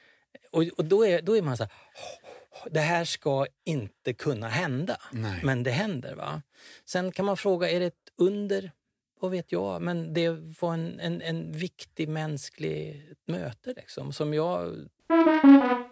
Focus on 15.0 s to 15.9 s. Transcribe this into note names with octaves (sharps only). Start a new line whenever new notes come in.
E4
D#4
C#4
B3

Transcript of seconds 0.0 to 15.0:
Och, och då, är, då är man så här, det här ska inte kunna hända, Nej. men det händer. va. Sen kan man fråga, är det ett under? Vad vet jag, men det var en, en, en viktig mänsklig möte liksom, som jag